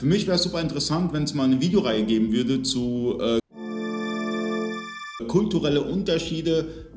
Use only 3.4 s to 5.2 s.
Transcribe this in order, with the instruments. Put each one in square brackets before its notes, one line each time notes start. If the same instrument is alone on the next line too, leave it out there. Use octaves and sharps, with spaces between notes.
[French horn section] D3 F3 A3 [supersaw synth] D6 A6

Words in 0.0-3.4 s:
mich wäre es super interessant, wenn es mal eine Videoreihe geben würde zu äh,